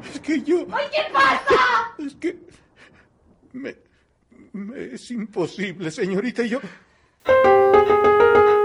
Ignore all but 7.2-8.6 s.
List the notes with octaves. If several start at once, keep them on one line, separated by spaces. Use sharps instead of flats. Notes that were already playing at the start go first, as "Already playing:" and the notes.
C5
G4
G#4
G#4
G#4
A#4
G#4